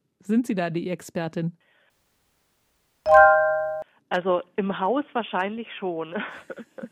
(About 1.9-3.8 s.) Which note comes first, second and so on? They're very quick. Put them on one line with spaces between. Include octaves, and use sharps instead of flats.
D#5 G5 C6 G6 F6